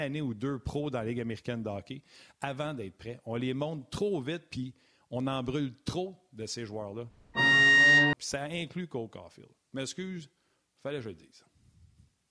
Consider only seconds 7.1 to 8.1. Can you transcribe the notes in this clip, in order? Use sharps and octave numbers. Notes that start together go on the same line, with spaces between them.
C#3 A#5
D3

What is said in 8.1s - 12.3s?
Puis ça inclut Cole Caulfield. M'excuse, fallait que je le dise.